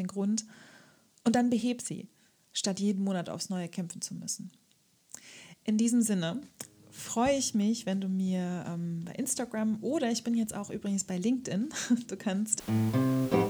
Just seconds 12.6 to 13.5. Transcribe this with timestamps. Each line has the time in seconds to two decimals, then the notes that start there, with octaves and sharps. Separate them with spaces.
12.68 A2
12.93 C3
13.31 F2 G#2 B3 G4